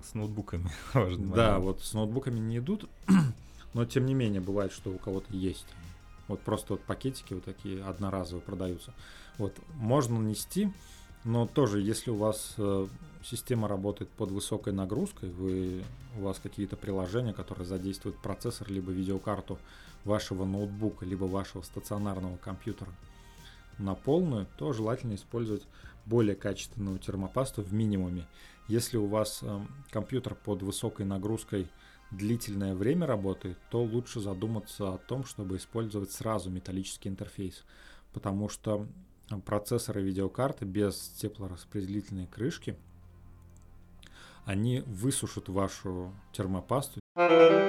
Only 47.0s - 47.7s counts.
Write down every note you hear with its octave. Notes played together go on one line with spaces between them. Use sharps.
F3
E3
E3
G3